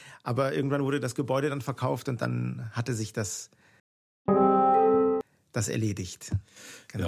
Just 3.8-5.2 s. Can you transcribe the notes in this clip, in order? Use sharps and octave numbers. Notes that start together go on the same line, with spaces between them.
G3 C4 G#4 D#5
A4